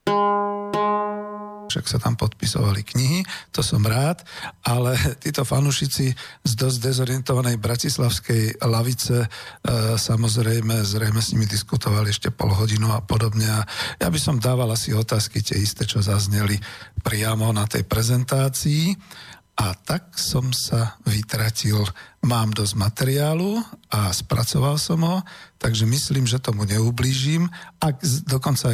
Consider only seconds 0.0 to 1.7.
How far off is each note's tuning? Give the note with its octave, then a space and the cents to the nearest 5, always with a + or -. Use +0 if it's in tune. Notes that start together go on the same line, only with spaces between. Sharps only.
G#3 -30
G#3 +5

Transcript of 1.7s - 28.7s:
však sa tam podpisovali knihy, to som rád, ale títo fanúšici z dosť dezorientovanej bratislavskej lavice e, samozrejme zrejme s nimi diskutovali ešte pol hodinu a podobne. A ja by som dával asi otázky tie isté, čo zazneli priamo na tej prezentácii a tak som sa vytratil. Mám dosť materiálu a spracoval som ho, takže myslím, že tomu neublížim a dokonca